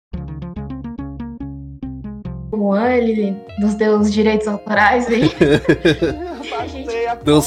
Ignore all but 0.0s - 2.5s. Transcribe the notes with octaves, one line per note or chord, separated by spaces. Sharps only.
C#2 C#3 F3
D#3
F3
C#2 C#3 G#3
C4
A#3
C#2 C#3 C#4
A#3
C#2 C#3 C#4
C2 C3 C4
G#3
C2 C3 F3